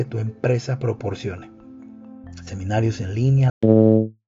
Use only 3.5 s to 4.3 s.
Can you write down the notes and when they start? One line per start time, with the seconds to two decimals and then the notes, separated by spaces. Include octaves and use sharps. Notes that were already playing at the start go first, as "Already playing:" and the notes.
3.63 A2